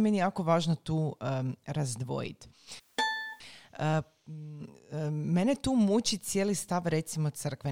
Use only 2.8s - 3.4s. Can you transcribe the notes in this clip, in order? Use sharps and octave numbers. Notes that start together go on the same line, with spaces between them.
A5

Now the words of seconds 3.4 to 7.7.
Uh, mene tu muči cijeli stav recimo crkve.